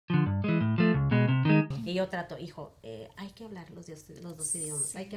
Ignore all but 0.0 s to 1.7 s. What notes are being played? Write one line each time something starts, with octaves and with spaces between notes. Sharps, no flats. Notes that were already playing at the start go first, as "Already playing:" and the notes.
D3 F3
G2
E3 G#3
A2
F3 A3
C#2
B2 G#3
C3
D#3 G#3